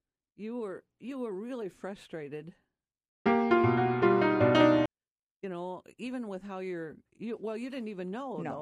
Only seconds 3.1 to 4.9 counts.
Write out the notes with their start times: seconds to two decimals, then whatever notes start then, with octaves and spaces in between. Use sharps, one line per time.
3.26 A#3 G4
3.51 F4
3.63 B2
3.77 F#4
4.02 G3 F4
4.21 D#4
4.40 B2 D4
4.55 D#4
4.60 D4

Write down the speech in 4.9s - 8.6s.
you know, even with how you're you well, you didn't even know No.